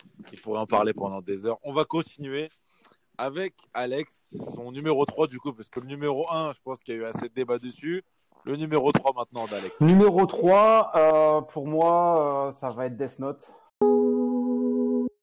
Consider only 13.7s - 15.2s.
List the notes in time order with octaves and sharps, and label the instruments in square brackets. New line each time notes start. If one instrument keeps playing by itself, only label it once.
[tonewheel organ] B3 [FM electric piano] G#4